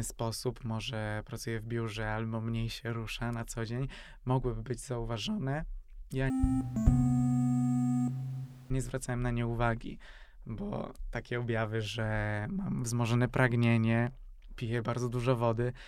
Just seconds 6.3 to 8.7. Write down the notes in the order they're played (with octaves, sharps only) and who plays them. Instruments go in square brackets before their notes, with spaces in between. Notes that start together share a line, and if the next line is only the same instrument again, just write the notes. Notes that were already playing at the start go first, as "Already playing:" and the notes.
Already playing: [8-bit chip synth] C4
[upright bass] B2
[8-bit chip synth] A3
[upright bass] C3 [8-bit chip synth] B3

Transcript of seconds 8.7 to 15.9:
nie zwracałem na nie uwagi, bo takie objawy, że mam wzmożone pragnienie, piję bardzo dużo wody,